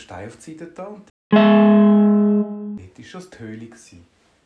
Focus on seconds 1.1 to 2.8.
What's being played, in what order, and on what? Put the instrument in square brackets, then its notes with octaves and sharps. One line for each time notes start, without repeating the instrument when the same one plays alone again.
[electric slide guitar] G#3 E5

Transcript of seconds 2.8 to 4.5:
dort war schon die Höhle.